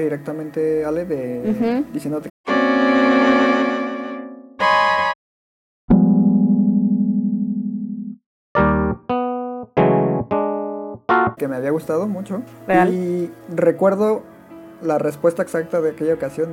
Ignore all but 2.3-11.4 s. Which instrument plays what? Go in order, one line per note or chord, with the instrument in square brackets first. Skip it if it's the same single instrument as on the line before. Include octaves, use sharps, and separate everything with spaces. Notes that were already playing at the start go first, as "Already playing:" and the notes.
[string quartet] A#3 C4 C#4 F#4 D5
C#5 D#5 G#5 B5 C6
[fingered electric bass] F3 G3 G#3 B3
[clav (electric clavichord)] D#2 G3 A#4 D5
B3
C#3 E3 F#3 G#3 A3
G#3 D4
A#3 F4 F#4 A4 A#4 F5